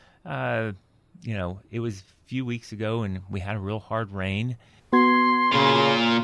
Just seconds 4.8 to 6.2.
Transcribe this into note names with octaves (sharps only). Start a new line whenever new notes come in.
B3 F#4 C6 G#6
A#2 C#3 F4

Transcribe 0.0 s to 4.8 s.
uh, you know it was a few weeks ago and we had a real hard rain